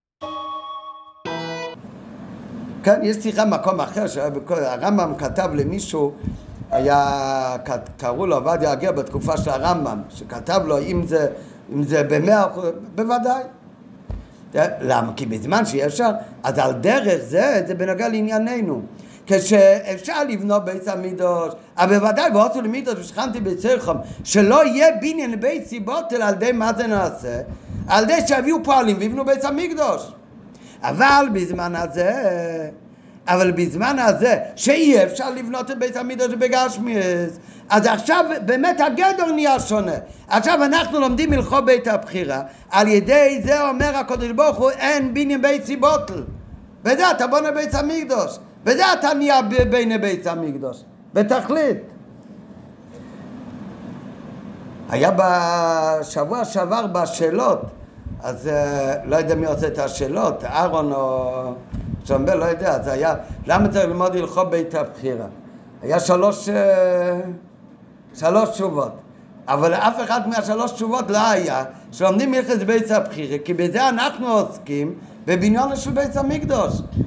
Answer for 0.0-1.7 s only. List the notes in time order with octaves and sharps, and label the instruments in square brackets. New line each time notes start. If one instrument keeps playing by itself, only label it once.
[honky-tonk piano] D#4 D#5 G#5 [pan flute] C#6
[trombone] E3 [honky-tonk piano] A#3 A#5 G6 [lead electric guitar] B4 [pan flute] E5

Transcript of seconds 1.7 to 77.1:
כן, יש שיחה במקום אחר, שהרמב"ם כתב למישהו היה, קראו לו עובדיה הגר בתקופה של הרמב"ם, שכתב לו אם זה, אם זה במאה אחוז, בוודאי. למה? כי בזמן שאי אפשר, אז על דרך זה, זה בנוגע לענייננו. כשאפשר לבנות בית המקדוש, אבל בוודאי ועושו למידוש ושכנתי בצריכם, שלא יהיה בניין בית סיבות אלא על ידי מה זה נעשה? על ידי שיביאו פועלים ויבנו בית המקדוש. אבל בזמן הזה אבל בזמן הזה שאי אפשר לבנות את בית המקדש בגשמיאס אז עכשיו באמת הגדר נהיה שונה עכשיו אנחנו לומדים הלכות בית הבחירה על ידי זה אומר הקדוש ברוך הוא אין בניין בית סיבוטל בזה אתה בונה בית המקדוש בזה אתה נהיה בין בית המקדוש בתכלית היה בשבוע שעבר בשאלות אז לא יודע מי עושה את השאלות, אהרון או שומבל, לא יודע, זה היה, למה צריך ללמוד הלכות בית הבחירה? היה שלוש, אה, שלוש תשובות, אבל אף אחד מהשלוש תשובות לא היה שלומדים הלכת בית הבחירה, כי בזה אנחנו עוסקים בבניין של בית המקדוש,